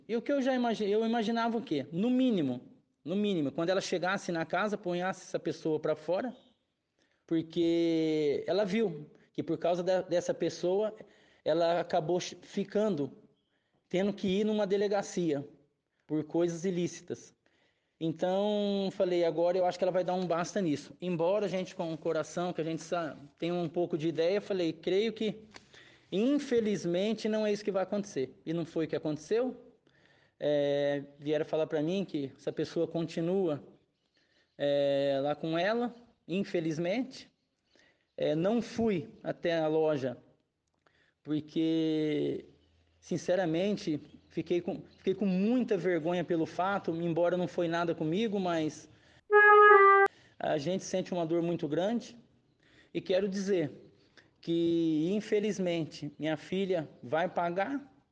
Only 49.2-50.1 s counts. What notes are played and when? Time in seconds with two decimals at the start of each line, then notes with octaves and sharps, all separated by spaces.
49.32 G#4
49.49 G#4
49.69 G4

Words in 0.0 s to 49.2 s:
E o que eu já imaginei, eu imaginava o quê? No mínimo, no mínimo, quando ela chegasse na casa, ponhasse essa pessoa para fora, porque ela viu que por causa da, dessa pessoa, ela acabou ficando, tendo que ir numa delegacia por coisas ilícitas. Então, falei, agora eu acho que ela vai dar um basta nisso. Embora a gente com o coração, que a gente sabe, tenha um pouco de ideia, falei, creio que Infelizmente, não é isso que vai acontecer. E não foi o que aconteceu. É, vieram falar para mim que essa pessoa continua é, lá com ela, infelizmente. É, não fui até a loja, porque, sinceramente, fiquei com, fiquei com muita vergonha pelo fato, embora não foi nada comigo, mas